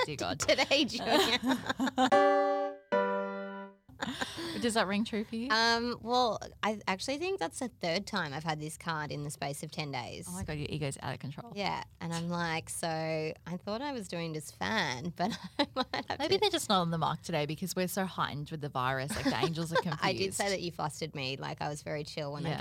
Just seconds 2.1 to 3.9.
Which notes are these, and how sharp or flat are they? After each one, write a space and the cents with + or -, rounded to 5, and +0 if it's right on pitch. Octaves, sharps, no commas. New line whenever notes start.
C#4 +35 G4 +10 D5 -40
G3 +10 B4 -10 D5 +0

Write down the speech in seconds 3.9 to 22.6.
Does that ring true for you? um, well, I actually think that's the third time I've had this card in the space of 10 days. oh my God, your ego's out of control. yeah, and I'm like, so I thought I was doing just fine, but I might have Maybe to. they're just not on the mark today because we're so heightened with the virus. Like the angels are confused. I did say that you flustered me. Like I was very chill when Yeah.